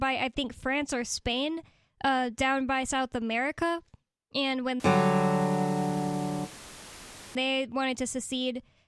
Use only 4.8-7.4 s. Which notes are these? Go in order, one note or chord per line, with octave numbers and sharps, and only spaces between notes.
D3 F#3 G3